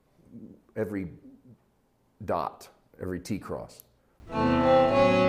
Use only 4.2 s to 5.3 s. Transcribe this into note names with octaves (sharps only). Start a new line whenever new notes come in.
E2 C3 E3 A3
C4
A2 F#3 C#4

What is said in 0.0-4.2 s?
every dot, every T cross.